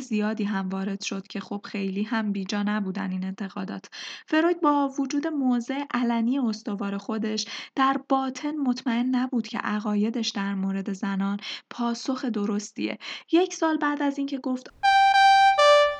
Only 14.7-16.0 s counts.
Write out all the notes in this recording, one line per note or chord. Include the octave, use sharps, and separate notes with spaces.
G5
G5
D5